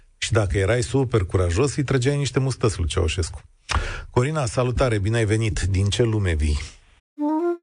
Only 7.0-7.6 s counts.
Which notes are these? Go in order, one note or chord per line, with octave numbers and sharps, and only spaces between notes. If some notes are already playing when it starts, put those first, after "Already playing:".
D4
D#4
F4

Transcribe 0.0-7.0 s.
Și dacă erai super curajos, îi trăgeai niște mustăți lui Ceaușescu. Corina, salutare, bine ai venit. Din ce lume vii?